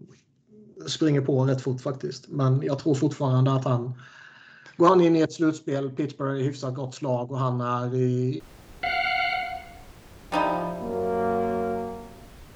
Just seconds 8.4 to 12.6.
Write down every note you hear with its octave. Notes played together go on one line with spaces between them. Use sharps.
F5 F#5
F3 G3 D#4 E4
F#2 A#3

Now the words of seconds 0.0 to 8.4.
springer på rätt fort faktiskt. Men jag tror fortfarande att han Går han in i ett slutspel, Pittsburgh är hyfsat gott slag och han är i,